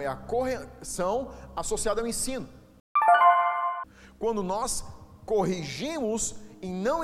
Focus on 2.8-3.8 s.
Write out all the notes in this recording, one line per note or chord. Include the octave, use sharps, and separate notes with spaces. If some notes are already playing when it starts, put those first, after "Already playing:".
D6
A5
F5
F#6
C6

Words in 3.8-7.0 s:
Quando nós corrigimos e não